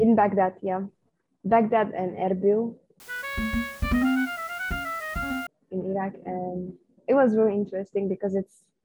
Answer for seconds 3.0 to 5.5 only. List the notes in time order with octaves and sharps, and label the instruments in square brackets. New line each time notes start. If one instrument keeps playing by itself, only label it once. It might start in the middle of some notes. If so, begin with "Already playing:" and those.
[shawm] B4
C#5
[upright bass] A3
A#3
[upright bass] C4 [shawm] D5
[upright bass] B3 [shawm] D#5
[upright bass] C4 [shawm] F5
[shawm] F#5
F5
E5
F5
F#5
[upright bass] C#4 [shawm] F5
[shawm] E5
D#5
[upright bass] D4 [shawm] F5
[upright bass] C#4
C4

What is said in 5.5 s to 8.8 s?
in Iraq and it was really interesting because it's